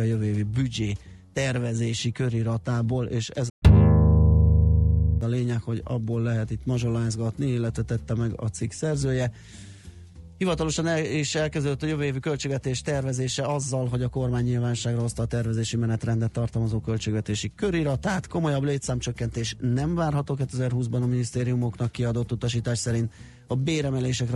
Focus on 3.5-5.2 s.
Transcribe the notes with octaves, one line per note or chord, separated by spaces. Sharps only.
D#2 G#2